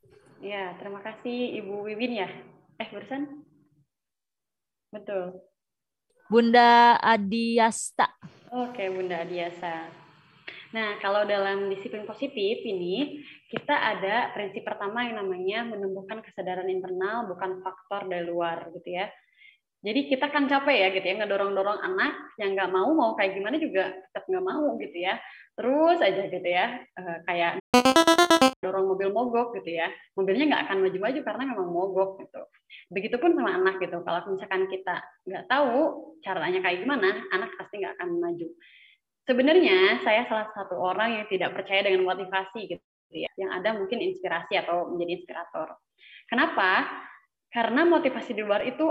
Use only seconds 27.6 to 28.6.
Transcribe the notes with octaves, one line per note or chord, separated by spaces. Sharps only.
B3
C4
E4
E4
F4
E4
C4